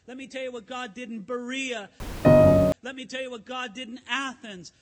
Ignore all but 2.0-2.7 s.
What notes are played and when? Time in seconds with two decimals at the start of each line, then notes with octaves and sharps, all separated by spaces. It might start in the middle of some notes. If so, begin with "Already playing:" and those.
2.25 G1 D#5
2.44 F#2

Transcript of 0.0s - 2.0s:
Let me tell you what God did in Berea.